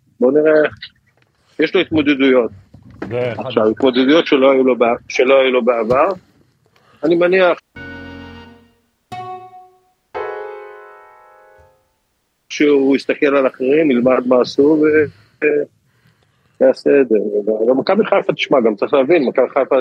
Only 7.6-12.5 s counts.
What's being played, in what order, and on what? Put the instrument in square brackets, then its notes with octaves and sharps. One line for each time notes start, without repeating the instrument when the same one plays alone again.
[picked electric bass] F1 [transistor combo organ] A#3 [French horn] C#4 [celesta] F#6 C#7
[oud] F#4
[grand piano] F#4 G#4 A4 B4 C5 D#5